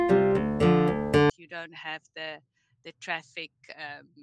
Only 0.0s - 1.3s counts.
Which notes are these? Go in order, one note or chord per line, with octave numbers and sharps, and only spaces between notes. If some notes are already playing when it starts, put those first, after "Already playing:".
Already playing: F4
C3 G3
D2
D3 F3
D2
D3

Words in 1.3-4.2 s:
you don't have the the traffic um,